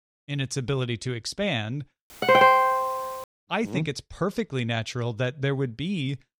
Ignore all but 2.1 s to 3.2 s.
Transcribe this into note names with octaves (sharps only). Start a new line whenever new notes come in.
F#5
C5
G5
C5